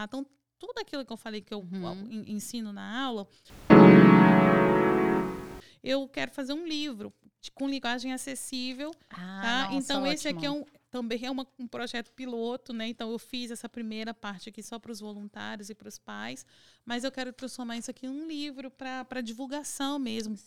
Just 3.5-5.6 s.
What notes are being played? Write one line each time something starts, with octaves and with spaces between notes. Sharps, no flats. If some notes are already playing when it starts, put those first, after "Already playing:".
C#3 E3 F#3 G#3 A3 D#4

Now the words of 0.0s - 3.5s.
Então, tudo aquilo que eu falei que eu uhum. ensino na aula,